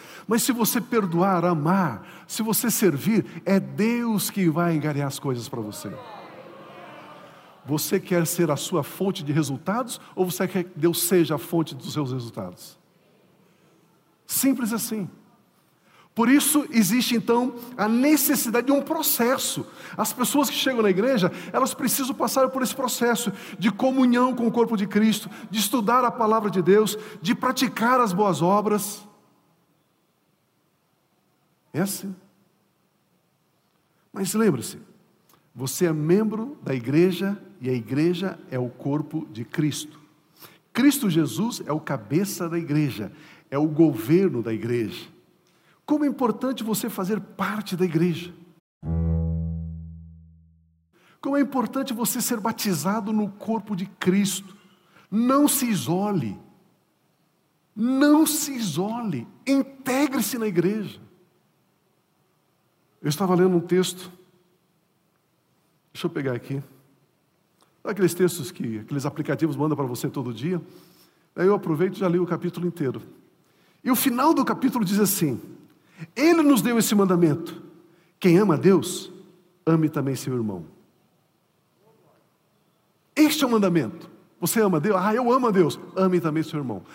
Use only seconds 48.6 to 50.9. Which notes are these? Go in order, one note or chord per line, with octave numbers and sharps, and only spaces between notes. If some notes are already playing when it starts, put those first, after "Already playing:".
E2